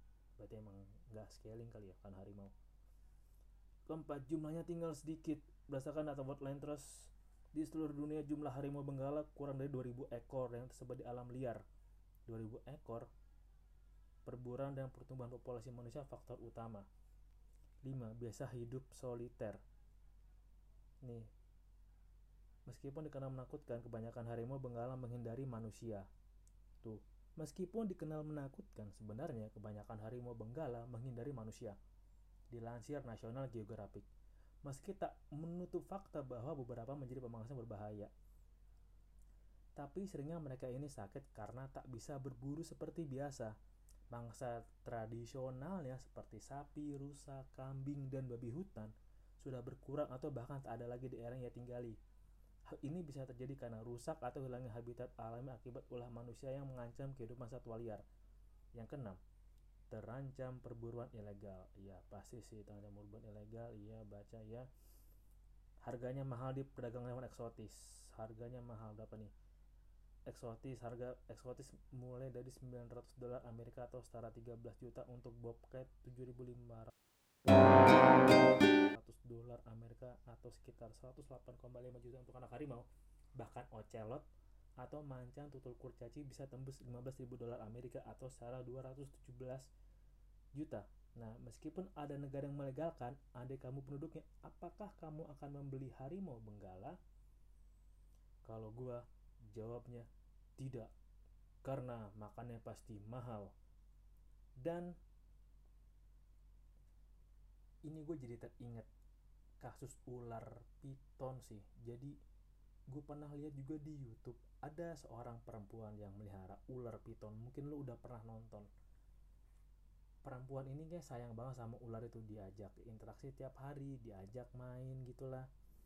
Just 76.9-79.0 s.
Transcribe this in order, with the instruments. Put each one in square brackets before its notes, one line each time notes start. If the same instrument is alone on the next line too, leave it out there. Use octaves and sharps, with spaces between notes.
[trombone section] B1 C3 [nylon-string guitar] G2 C#4 E5
[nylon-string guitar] D#4 F#5 G5
D#4 G4 C5
D4 F#4 G4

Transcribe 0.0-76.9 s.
Berarti emang nggak scaling kali ya kan harimau. Keempat, jumlahnya tinggal sedikit Berdasarkan data World Land Trust, di seluruh dunia jumlah harimau benggala kurang dari 2000 ekor yang tersebar di alam liar. 2000 ekor perburuan dan pertumbuhan populasi manusia faktor utama. 5. Biasa hidup soliter. Nih. Meskipun dikenal menakutkan, kebanyakan harimau benggala menghindari manusia. Tuh, meskipun dikenal menakutkan, sebenarnya kebanyakan harimau benggala menghindari manusia. Dilansir National Geographic meski tak menutup fakta bahwa beberapa menjadi pemangsa berbahaya. Tapi seringnya mereka ini sakit karena tak bisa berburu seperti biasa. Mangsa tradisionalnya seperti sapi, rusa, kambing, dan babi hutan sudah berkurang atau bahkan tak ada lagi di daerah yang ia tinggali. Hal ini bisa terjadi karena rusak atau hilangnya habitat alami akibat ulah manusia yang mengancam kehidupan satwa liar. Yang keenam, terancam perburuan ilegal ya pasti sih terancam perburuan ilegal iya baca ya harganya mahal di pedagang hewan eksotis harganya mahal berapa nih eksotis harga eksotis mulai dari 900 dolar Amerika atau setara 13 juta untuk bobcat 7.500